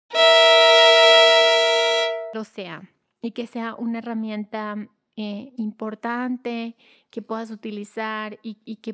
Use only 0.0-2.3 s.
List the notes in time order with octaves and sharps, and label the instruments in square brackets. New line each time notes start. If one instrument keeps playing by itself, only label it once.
[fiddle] A#4 E5